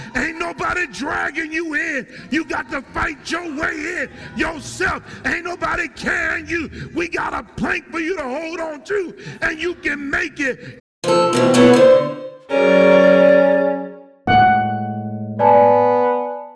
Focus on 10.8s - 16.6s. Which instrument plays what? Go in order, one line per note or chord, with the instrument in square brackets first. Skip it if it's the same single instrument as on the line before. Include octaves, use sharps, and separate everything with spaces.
[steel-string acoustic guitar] F3 A4
B2 E3 C4
B3 E4 A4 B4 C#5 F#5
D3 C5
[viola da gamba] F#3 A#4 [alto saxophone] C#4 [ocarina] G#4 [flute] D5
[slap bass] A2 G#3 [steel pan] F#5
[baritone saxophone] B3 [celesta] D5 G#5 A5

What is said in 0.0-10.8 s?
Ain't nobody dragging you in. You got to fight your way in yourself. Ain't nobody carrying you. We got a plank for you to hold on to and you can make it.